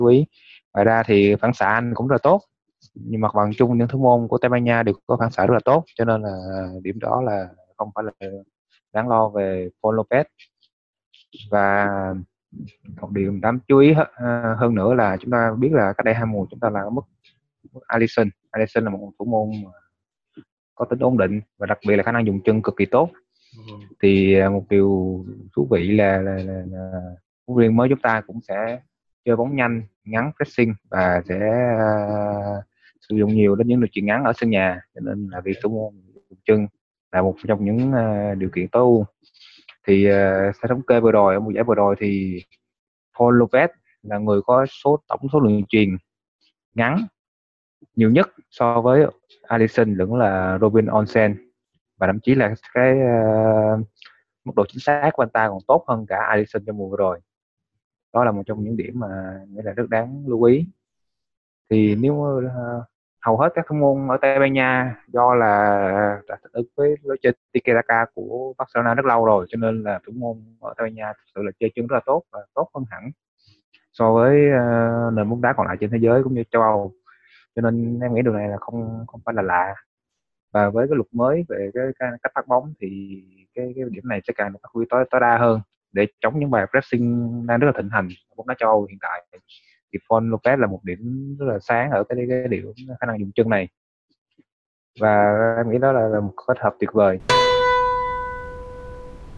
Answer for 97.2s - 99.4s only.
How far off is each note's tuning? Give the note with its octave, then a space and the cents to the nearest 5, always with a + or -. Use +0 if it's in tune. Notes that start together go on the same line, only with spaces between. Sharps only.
B4 +15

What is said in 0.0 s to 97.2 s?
ý. Ngoài ra thì phản xạ anh cũng rất là tốt nhưng mặt bằng chung những thủ môn của Tây Ban Nha đều có phản xạ rất là tốt cho nên là điểm đó là không phải là đáng lo về Paul Lopez. Và một điều đáng chú ý à, hơn nữa là chúng ta biết là cách đây hai mùa chúng ta là mức, mức Alisson. Alisson là một thủ môn có tính ổn định và đặc biệt là khả năng dùng chân cực kỳ tốt thì à, một điều thú vị là, là, là, là huấn luyện mới chúng ta cũng sẽ chơi bóng nhanh ngắn pressing và sẽ uh, sử dụng nhiều đến những điều chuyền ngắn ở sân nhà. Cho nên là việc thủ môn chân là một trong những uh, điều kiện tối ưu. Thì uh, sẽ thống kê vừa rồi ở mùa giải vừa rồi thì Paul Lopez là người có số tổng số lượng truyền ngắn nhiều nhất so với Alisson lẫn là Robin Onsen và thậm chí là cái uh, mức độ chính xác của anh ta còn tốt hơn cả Alisson trong mùa vừa rồi. Đó là một trong những điểm mà nghĩa là rất đáng lưu ý. Thì nếu uh, hầu hết các thủ môn ở Tây Ban Nha do là ờ, đã thích ứng với lối chơi tiki taka của Barcelona rất lâu rồi cho nên là thủ môn ở Tây Ban Nha thực sự là chơi chứng rất là tốt và tốt hơn hẳn so với uh, nền bóng đá còn lại trên thế giới cũng như châu Âu. Cho nên em nghĩ điều này là không không phải là lạ và với cái luật mới về cái, cái cách phát bóng thì cái, cái điểm này sẽ càng được phát huy tối tối đa hơn. Để chống những bài pressing đang rất là thịnh hành bóng đá châu Âu hiện tại thì Paul Lopez là một điểm rất là sáng ở cái, cái điểm khả năng dùng chân này. Và em nghĩ đó là, là một kết hợp tuyệt vời.